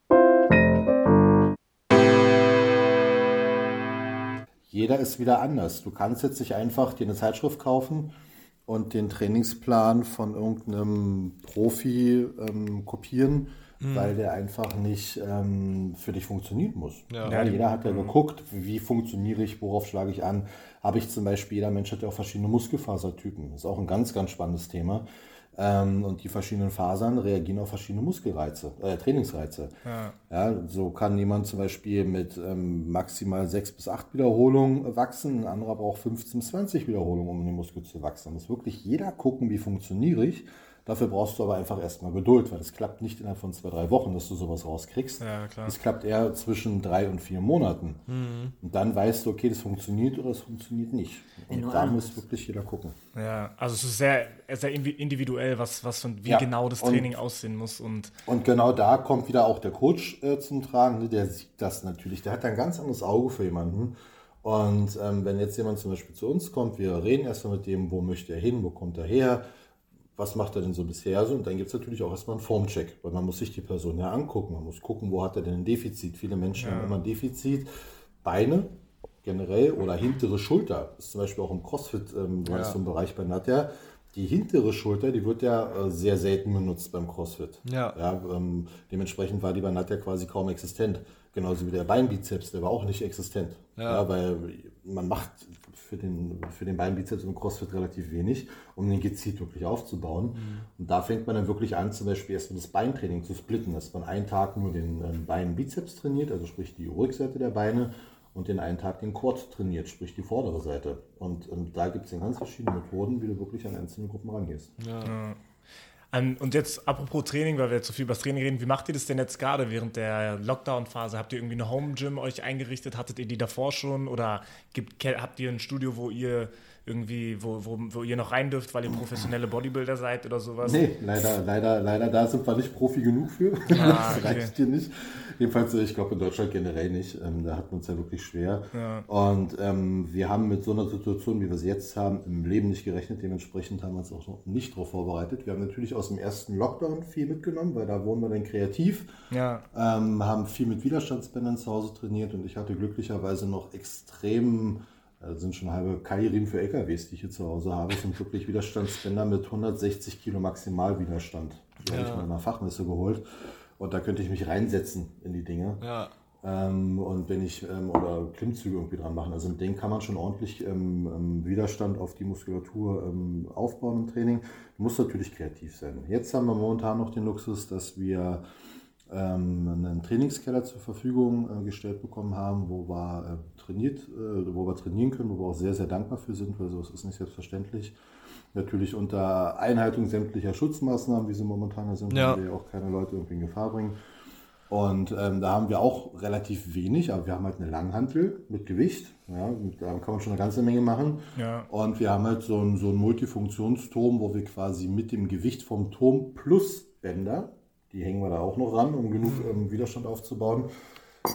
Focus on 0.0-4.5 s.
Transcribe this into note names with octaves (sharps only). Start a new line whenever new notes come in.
C4 E4 F4 C5
F1 C5 A#6 D#7
C4 D5
G1
A2 C3 G4 B4